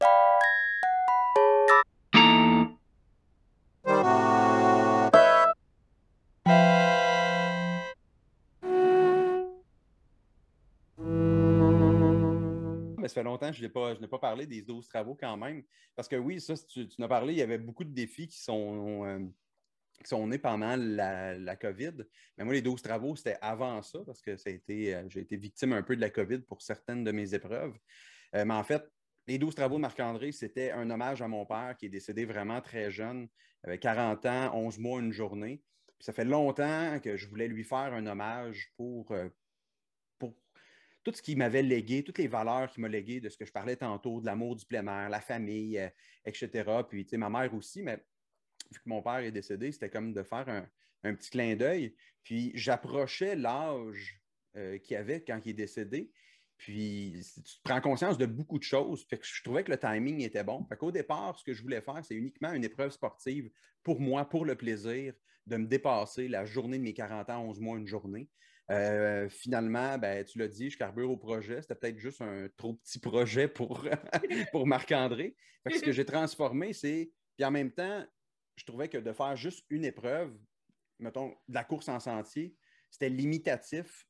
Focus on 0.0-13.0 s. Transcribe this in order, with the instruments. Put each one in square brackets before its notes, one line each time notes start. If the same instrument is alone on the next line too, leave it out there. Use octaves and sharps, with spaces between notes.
[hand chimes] D5 F5 G5 B5
G#6 A#6
F#5
B5
G#4 C#5 A5
B5 D6 E6 A6 A#6
[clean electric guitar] E2 A#3 D#4 E4 A4 A#5
[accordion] D#3 G3 C5
A2 C3 F#4
[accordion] B4 C#5 G6 [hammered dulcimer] E5
[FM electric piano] F3 [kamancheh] B4 F5 [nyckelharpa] C5 B5 [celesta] E5 G5
[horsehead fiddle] F#4
[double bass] G#1 E3